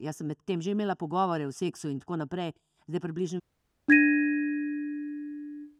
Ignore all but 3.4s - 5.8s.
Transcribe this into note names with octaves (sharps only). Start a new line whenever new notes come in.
D4 G#6 A#6 D#7